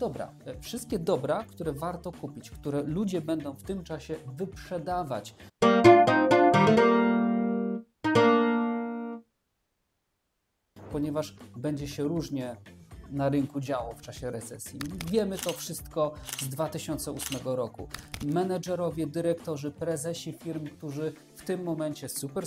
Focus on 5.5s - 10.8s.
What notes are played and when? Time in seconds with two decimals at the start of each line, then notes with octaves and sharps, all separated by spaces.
5.62 G3 A#3
5.84 D4 F4
6.07 C4 D#4
6.31 D4 F4
6.54 D#3 G3
6.67 A3
6.77 G3 A#3
8.04 D#4
8.15 A#3 D4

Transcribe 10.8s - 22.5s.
ponieważ będzie się różnie na rynku działo w czasie recesji. Wiemy to wszystko z 2008 roku. Menedżerowie, dyrektorzy, prezesi firm, którzy w tym momencie super